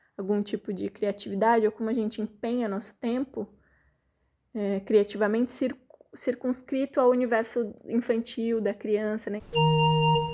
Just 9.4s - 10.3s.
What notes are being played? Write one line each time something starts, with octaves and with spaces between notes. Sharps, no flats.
D#3 A#5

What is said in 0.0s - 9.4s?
algum tipo de criatividade ou como a gente empenha nosso tempo é, criativamente circunscrito ao universo infantil da criança, né?